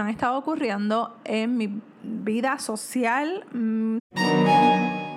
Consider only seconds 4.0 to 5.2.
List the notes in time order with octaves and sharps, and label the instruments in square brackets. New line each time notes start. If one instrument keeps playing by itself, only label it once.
[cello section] D#3 F#3 B3 D4 [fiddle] A#5
[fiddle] G#5